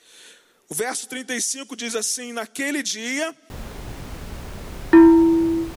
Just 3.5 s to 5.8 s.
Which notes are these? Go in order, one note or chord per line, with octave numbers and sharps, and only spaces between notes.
E4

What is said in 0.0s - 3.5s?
O verso 35 diz assim: Naquele dia,